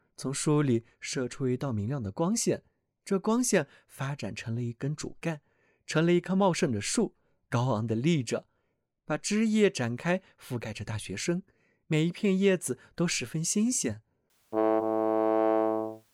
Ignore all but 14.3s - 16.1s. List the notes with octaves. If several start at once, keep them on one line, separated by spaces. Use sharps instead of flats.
A2
A2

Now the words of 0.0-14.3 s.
从书里射出一道明亮的光线，这光线发展成了一根主干，成了一棵茂盛的树，高昂的立着，把枝叶展开，覆盖着大学生。每一片叶子都十分新鲜，